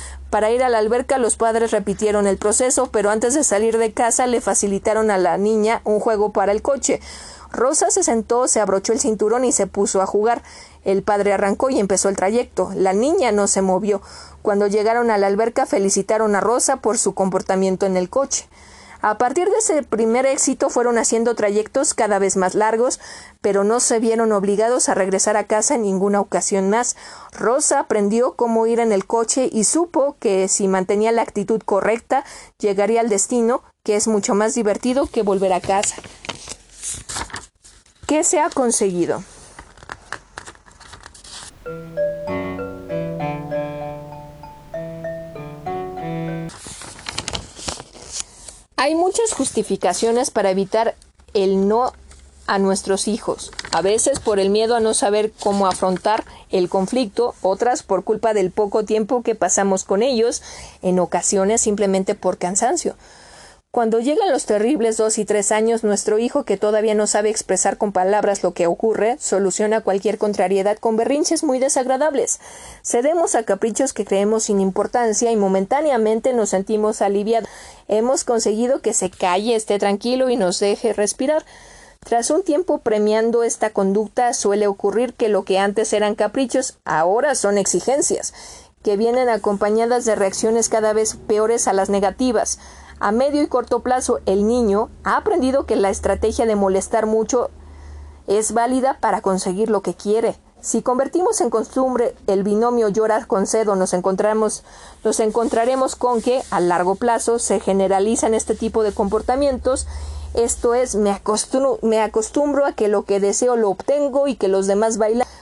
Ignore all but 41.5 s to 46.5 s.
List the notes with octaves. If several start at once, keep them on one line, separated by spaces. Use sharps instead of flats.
E3 B4
D5
F#2 F#3 A5
B4
E3 D5
D3 F#5
D3 D5
F#5
A5
A5
E3 E5
E5
D3 A4
F#2 F#3 F#5
E3 F#5
C#5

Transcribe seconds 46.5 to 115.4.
Hay muchas justificaciones para evitar el no a nuestros hijos, a veces por el miedo a no saber cómo afrontar el conflicto, otras por culpa del poco tiempo que pasamos con ellos, en ocasiones simplemente por cansancio. Cuando llegan los terribles dos y tres años, nuestro hijo, que todavía no sabe expresar con palabras lo que ocurre, soluciona cualquier contrariedad con berrinches muy desagradables. Cedemos a caprichos que creemos sin importancia y momentáneamente nos sentimos aliviados. Hemos conseguido que se calle, esté tranquilo y nos deje respirar. Tras un tiempo premiando esta conducta suele ocurrir que lo que antes eran caprichos ahora son exigencias, que vienen acompañadas de reacciones cada vez peores a las negativas. A medio y corto plazo el niño ha aprendido que la estrategia de molestar mucho es válida para conseguir lo que quiere. Si convertimos en costumbre el binomio llorar con cedo, nos encontramos, nos encontraremos con que a largo plazo se generalizan este tipo de comportamientos esto es, me acostumbro, me acostumbro a que lo que deseo lo obtengo y que los demás bailan.